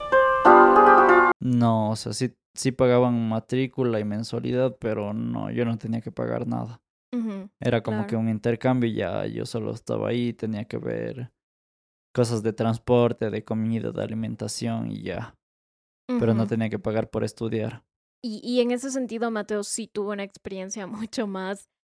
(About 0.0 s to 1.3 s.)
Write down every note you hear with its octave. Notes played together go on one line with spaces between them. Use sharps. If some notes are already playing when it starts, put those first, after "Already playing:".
Already playing: D5
C5
G3 B3 D4 F4
G#4
G4
F#4
F4